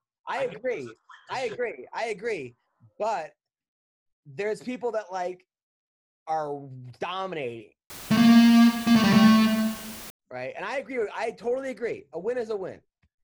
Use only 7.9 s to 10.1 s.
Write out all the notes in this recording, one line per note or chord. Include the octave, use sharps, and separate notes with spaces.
A3
A#3
A#3
A3
G3
A3